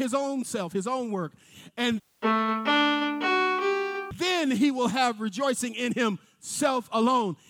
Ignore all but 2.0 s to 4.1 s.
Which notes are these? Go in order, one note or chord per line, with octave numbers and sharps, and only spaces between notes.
A3
D4
F#4
G4